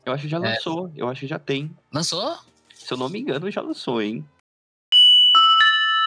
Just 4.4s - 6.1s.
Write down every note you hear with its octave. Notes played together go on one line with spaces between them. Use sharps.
F#7
E6
A6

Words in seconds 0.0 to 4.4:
Eu acho que já é. lançou, eu acho que já tem. Lançou? Se eu não me engano, já lançou, hein?